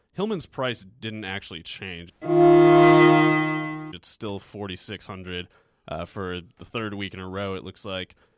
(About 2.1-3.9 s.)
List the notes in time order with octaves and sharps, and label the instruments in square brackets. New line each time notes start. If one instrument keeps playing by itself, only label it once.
[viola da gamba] D#3 [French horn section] F4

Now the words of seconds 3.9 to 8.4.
It's still 4600 uh, for the third week in a row, it looks like.